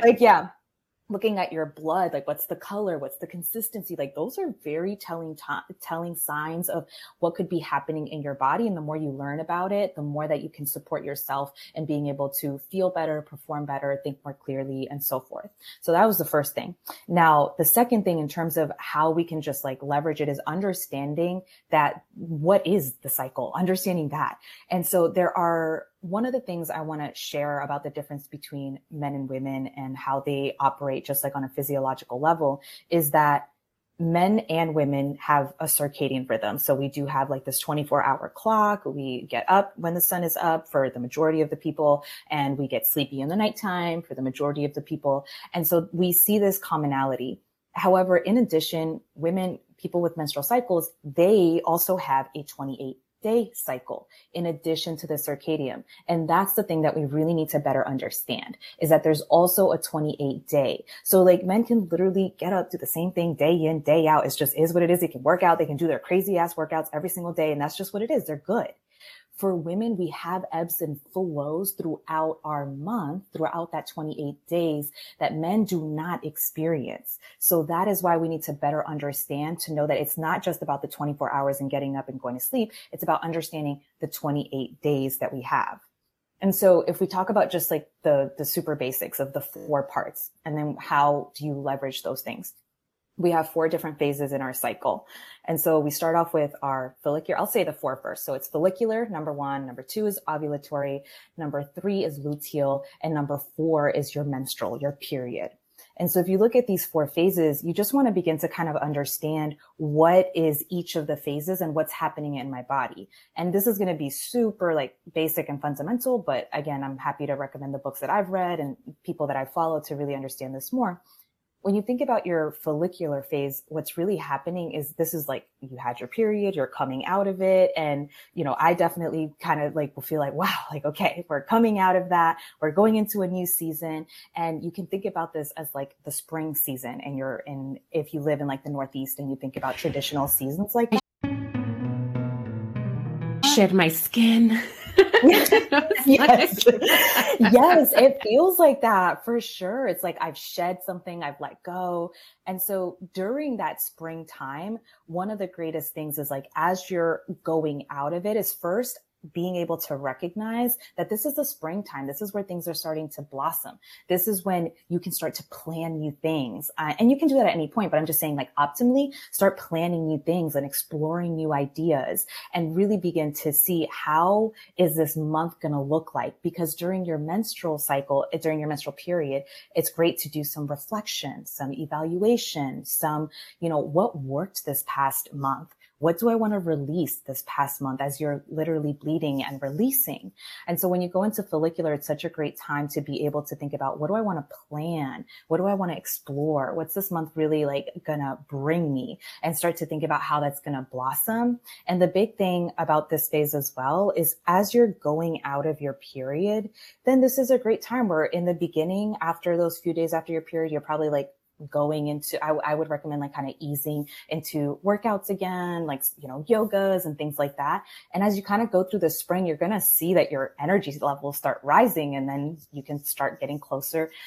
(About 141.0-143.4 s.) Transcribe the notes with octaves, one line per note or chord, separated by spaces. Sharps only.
A2 C#4
A2 B3
A#3
B2 B3
B2 A#3
A2
B2 G#3
G3
D3
A#2 D#3
E3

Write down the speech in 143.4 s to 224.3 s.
I shed my skin. yes. yes. It feels like that for sure. It's like I've shed something, I've let go. And so during that springtime, one of the greatest things is like, as you're going out of it is first being able to recognize that this is the springtime. This is where things are starting to blossom. This is when you can start to plan new things. Uh, and you can do that at any point, but I'm just saying like optimally start planning new things and exploring new ideas and really begin to see how is this month going to look like? Because during your menstrual cycle, eh, during your menstrual period, it's great to do some reflection, some evaluation, some, you know, what worked this past month? What do I want to release this past month as you're literally bleeding and releasing? And so when you go into follicular, it's such a great time to be able to think about what do I want to plan? What do I want to explore? What's this month really like gonna bring me and start to think about how that's gonna blossom. And the big thing about this phase as well is as you're going out of your period, then this is a great time where in the beginning, after those few days after your period, you're probably like, going into, I, I would recommend like kind of easing into workouts again, like, you know, yogas and things like that. And as you kind of go through the spring, you're going to see that your energy levels start rising and then you can start getting closer